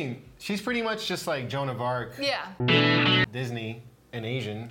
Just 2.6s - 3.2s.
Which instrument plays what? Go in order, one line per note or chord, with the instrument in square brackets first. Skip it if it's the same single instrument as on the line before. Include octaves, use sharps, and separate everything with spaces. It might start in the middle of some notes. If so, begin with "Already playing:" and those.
Already playing: [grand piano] B2
[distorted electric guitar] E3 [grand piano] A3 D4
[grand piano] B2 [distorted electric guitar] F#3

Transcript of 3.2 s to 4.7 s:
Disney, and Asian.